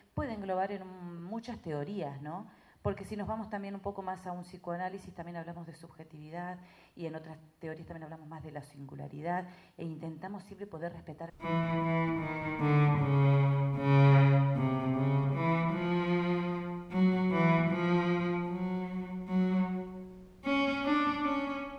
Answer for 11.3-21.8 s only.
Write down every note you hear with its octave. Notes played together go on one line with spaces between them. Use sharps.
E3
E3
D#3
D3
C#3
C#3
C3
C#3
E3
F3
F#3
E3
F3
F#3
F#3
C#4
D4
C#4